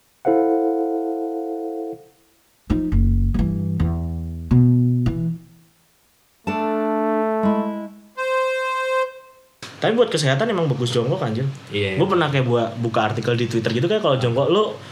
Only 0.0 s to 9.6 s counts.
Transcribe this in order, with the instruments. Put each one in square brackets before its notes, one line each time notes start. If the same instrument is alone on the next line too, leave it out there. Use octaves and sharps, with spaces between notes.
[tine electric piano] E4 A4 C5 F5 F#5
[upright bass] F3 D#4
F#1
G2 E3
E2
B2
E3
[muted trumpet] A3 [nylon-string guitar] D4 A4 A5
[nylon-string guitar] G#3 E4
[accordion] C5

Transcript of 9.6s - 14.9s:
Tapi buat kesehatan emang bagus jongkok anjir. Iya. Gue pernah kayak buat buka artikel di Twitter gitu kayak kalau jongkok lu